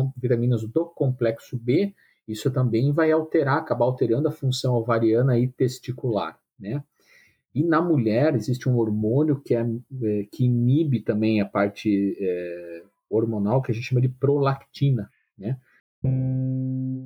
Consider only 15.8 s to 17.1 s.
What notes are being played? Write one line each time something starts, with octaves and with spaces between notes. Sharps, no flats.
C3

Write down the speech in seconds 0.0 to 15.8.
vitaminas do complexo B, isso também vai alterar, acabar alterando a função ovariana e testicular, né? E na mulher existe um hormônio que, é, é que inibe também a parte é, hormonal que a gente chama de prolactina, né?